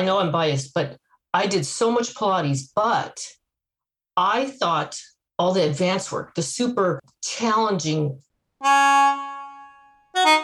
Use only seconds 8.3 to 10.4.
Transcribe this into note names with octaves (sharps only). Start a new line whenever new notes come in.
C#4
F#4
D#4